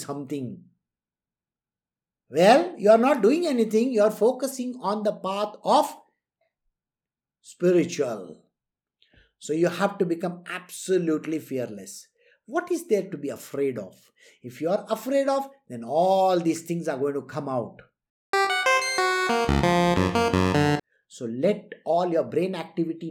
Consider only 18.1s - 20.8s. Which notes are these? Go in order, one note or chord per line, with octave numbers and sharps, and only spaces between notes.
G4
F#5
C5
C7
F#4
A#3
C#2
F3
F#2
A#3
F#2
D3